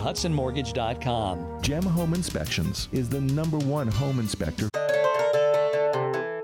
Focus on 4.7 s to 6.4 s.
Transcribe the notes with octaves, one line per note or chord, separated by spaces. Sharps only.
D3 D#5
A3 C#5
C5
D3 A#4
D3 A4
A3
D3
C3
E3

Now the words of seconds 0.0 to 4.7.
hudsonmortgage.com. Gem Home Inspections is the number one home inspector